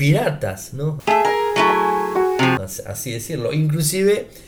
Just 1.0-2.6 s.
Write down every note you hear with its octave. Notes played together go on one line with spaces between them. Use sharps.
A3 G#4 E5
A#4 G#5 A#5
F#3 A3 E4
G#5
F#4
C3 F3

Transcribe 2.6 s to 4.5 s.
Así decirlo. Inclusive